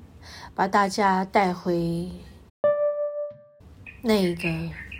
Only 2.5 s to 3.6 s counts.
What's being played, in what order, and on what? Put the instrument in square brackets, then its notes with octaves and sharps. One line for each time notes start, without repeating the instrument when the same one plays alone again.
[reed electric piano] D5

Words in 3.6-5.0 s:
那个